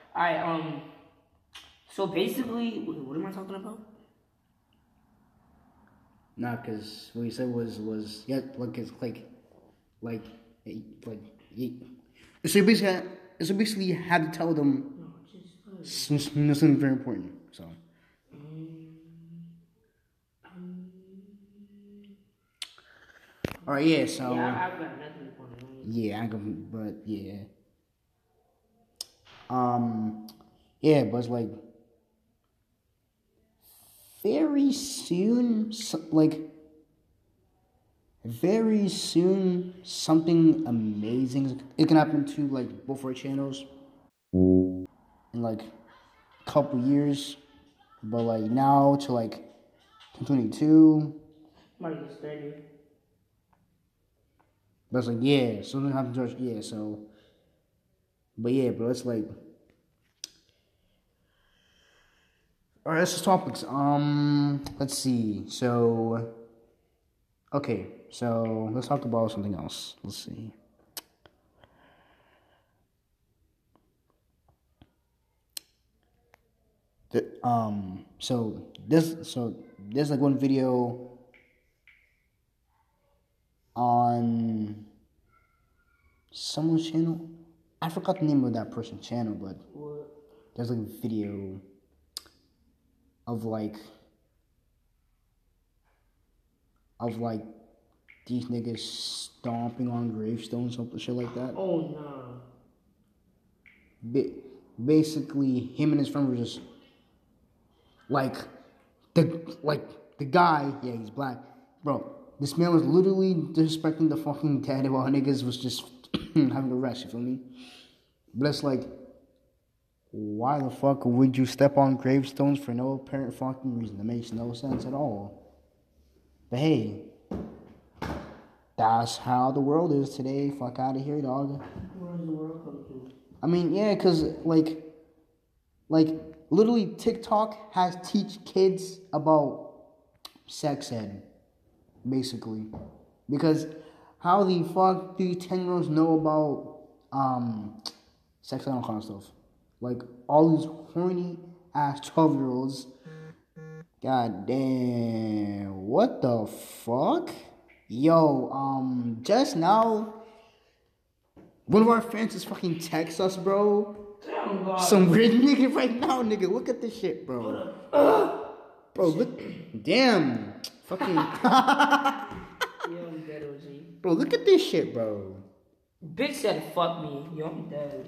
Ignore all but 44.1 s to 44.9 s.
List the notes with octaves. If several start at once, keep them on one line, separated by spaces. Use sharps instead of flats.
F#2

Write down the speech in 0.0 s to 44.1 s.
Alright, um, so basically, what am I talking about? Nah, cause what you said was was yeah, like it's like, like, like, eh. so basically, so basically you had to tell them No, just, uh, some- some- something very important. So. All right, yeah. So. yeah, I've got nothing for you. Yeah, I can, but yeah. Um, yeah, but it's like very soon, so- like very soon, something amazing it can happen to like both our channels